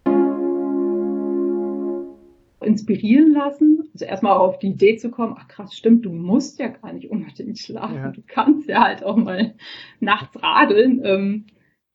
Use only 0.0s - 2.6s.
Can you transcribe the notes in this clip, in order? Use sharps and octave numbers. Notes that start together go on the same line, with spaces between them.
G#3 C#4 F4